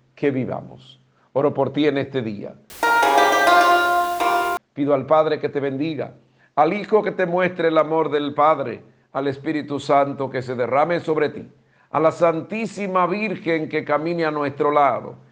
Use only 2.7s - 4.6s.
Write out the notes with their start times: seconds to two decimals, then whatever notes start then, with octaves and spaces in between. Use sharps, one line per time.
2.83 A#4
3.02 C#3 G3 A#3 G#4
3.18 G4
3.32 G4
3.47 F4
3.61 F4
4.20 G3 A#3 F4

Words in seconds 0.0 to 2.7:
que vivamos. Oro por ti en este día.